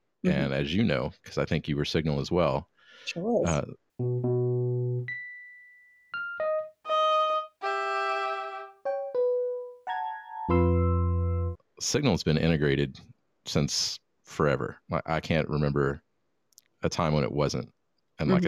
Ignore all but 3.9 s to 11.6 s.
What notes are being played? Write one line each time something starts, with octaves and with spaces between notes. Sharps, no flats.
B2
B2
B6
F6
D#5
D#5
G4 E5
C#5 G5
B4
F#5 A5 A#5 G#6
F2 F4 B4 C6 E6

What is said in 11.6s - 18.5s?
signal has been integrated since forever i can't remember a time when it wasn't. And like mm-hmm.